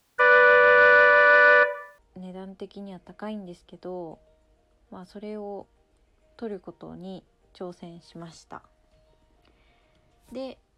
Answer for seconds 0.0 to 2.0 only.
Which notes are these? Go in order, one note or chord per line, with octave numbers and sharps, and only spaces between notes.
B4 D5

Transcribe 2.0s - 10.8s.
値段的には高いんですけど、まあ、それを取ることに挑戦しました。で